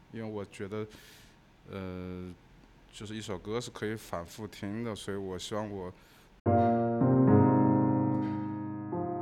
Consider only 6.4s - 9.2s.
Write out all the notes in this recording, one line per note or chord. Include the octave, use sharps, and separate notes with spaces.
A#2 A#3
C3 C4
G#2 G#3
F3